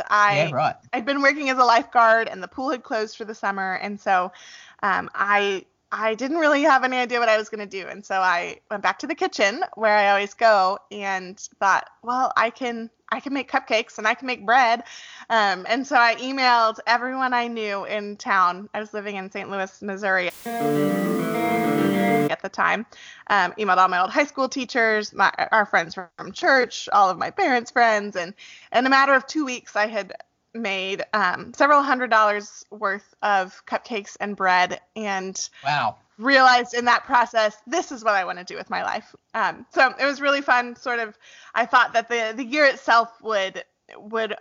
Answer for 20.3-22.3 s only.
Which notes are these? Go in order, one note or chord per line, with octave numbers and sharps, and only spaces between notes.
A#3
D3
G3
F2
A2
E3
A#3
A2
D3
G3
A#3
D3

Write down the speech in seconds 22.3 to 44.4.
at the time. Um, emailed all my old high school teachers, my, our friends from church, all of my parents' friends, and in a matter of two weeks, I had made um, several hundred dollars worth of cupcakes and bread. And wow realized in that process this is what I want to do with my life. Um, so it was really fun. Sort of, I thought that the the year itself would would